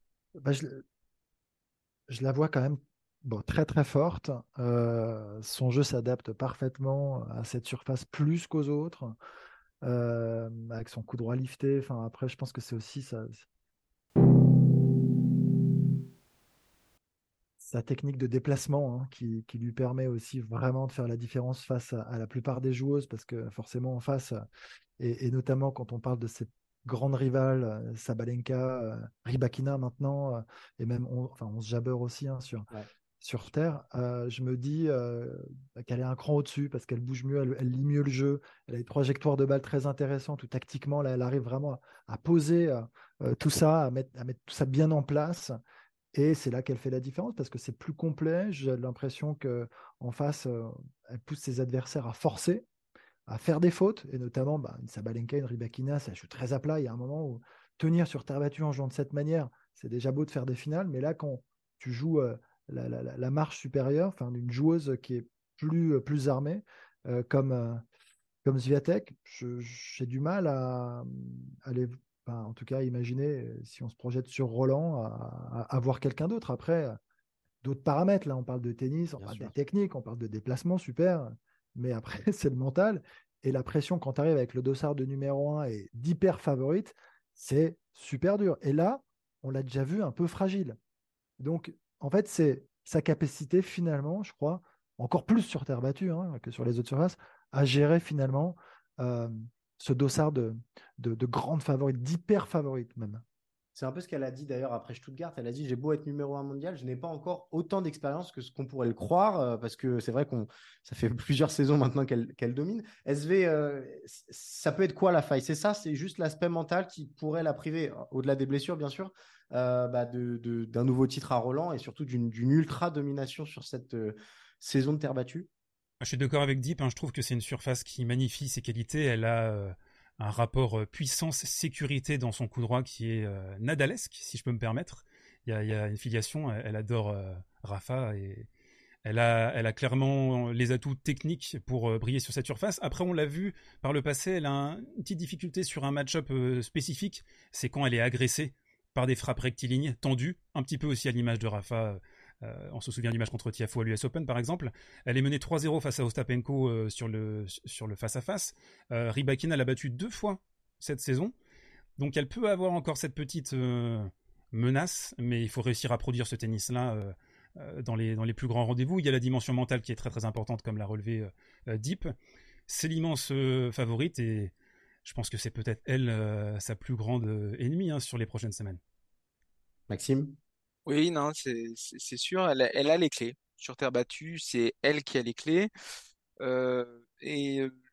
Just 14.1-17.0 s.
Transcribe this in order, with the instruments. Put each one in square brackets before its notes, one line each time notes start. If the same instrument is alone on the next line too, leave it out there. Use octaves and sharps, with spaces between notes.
[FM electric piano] C3 E3 G3 A#3 B3 G4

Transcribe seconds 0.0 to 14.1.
Bah, je, je la vois quand même bon, très très forte. Euh, son jeu s'adapte parfaitement à cette surface plus qu'aux autres, euh, avec son coup droit lifté. Enfin, après, je pense que c'est aussi sa,